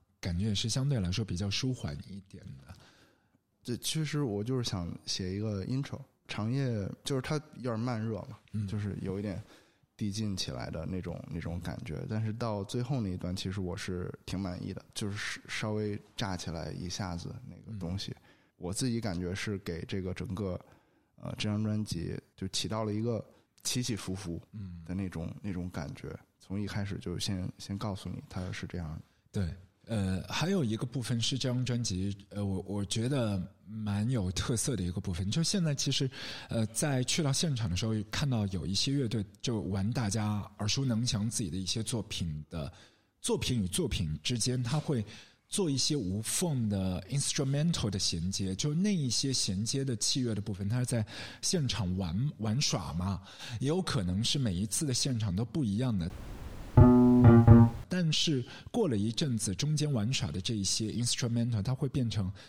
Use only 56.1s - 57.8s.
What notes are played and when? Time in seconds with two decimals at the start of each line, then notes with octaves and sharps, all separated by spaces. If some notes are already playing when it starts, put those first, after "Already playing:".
56.77 B2
57.24 A#2
57.47 A#2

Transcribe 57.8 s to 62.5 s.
但是过了一阵子，中间玩耍的这一些 instrumental，它会变成